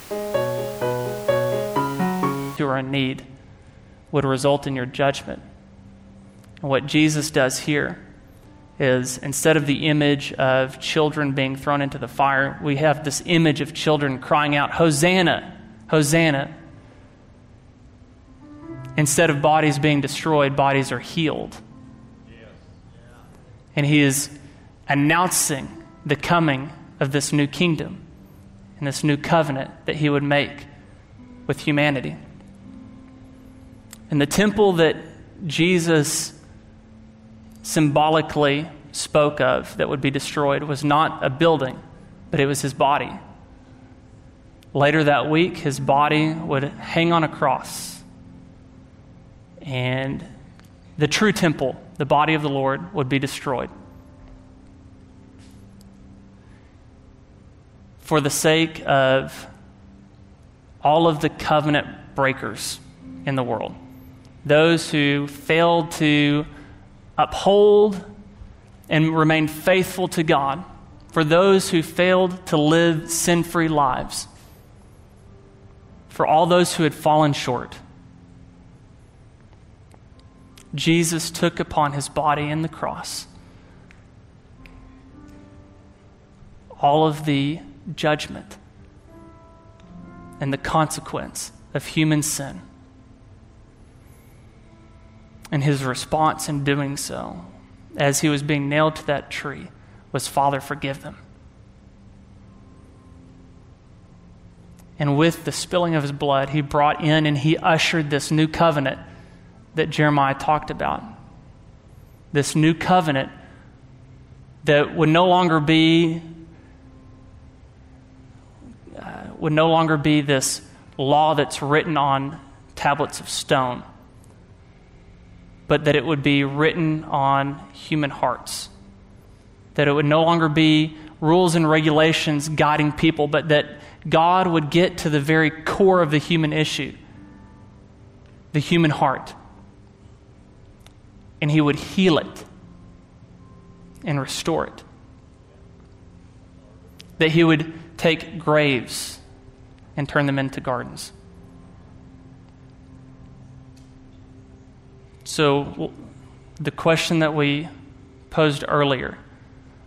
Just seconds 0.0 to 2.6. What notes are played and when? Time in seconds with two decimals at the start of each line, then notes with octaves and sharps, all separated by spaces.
0.11 G#3
0.34 B2 C#5
0.58 G#3
0.81 B2 B4
1.05 G#3
1.28 B2 C#5
1.52 G#3
1.76 C#3 B5
1.99 F#3
2.23 C#3 C#6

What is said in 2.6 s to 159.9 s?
who are in need would result in your judgment. And what Jesus does here is instead of the image of children being thrown into the fire, we have this image of children crying out, Hosanna, Hosanna. Instead of bodies being destroyed, bodies are healed. And he is announcing the coming of this new kingdom and this new covenant that he would make with humanity. And the temple that Jesus symbolically spoke of that would be destroyed was not a building, but it was his body. Later that week, his body would hang on a cross and the true temple, the body of the Lord, would be destroyed. For the sake of all of the covenant breakers in the world, those who failed to uphold and remain faithful to God, for those who failed to live sin free lives, for all those who had fallen short. Jesus took upon his body in the cross. All of the judgment and the consequence of human sin. And his response in doing so, as he was being nailed to that tree, was Father, forgive them. And with the spilling of his blood, he brought in and he ushered this new covenant that Jeremiah talked about. This new covenant that would no longer be uh, would no longer be this law that's written on tablets of stone, but that it would be written on human hearts. That it would no longer be rules and regulations guiding people, but that God would get to the very core of the human issue, the human heart and he would heal it and restore it. That he would take graves and turn them into gardens. So, the question that we posed earlier